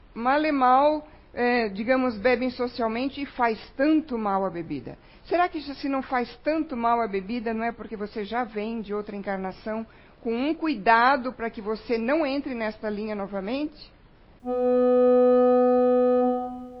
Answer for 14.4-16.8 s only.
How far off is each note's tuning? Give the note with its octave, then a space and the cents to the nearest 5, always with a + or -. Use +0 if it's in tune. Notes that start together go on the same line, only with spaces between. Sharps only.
B3 +15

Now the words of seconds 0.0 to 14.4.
mal e mal, é, digamos, bebem socialmente e faz tanto mal a bebida. Será que se não faz tanto mal a bebida, não é porque você já vem de outra encarnação com um cuidado para que você não entre nesta linha novamente?